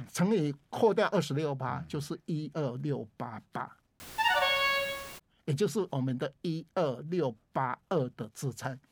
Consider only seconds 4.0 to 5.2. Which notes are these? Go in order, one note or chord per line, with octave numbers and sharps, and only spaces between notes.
A5
A#5
F#5
D5
C#5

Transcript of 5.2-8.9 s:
也就是我们的一二六八二的支撑。